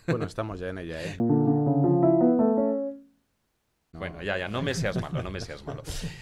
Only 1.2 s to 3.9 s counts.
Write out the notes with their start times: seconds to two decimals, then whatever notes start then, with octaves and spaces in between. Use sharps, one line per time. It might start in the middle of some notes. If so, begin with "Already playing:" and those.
Already playing: A#2
1.29 D3
1.47 D3
1.66 C#3
1.84 F3
2.03 E4
2.21 B3
2.39 A3
2.57 C#4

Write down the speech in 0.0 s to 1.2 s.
Bueno, estamos ya en ella, ¿eh?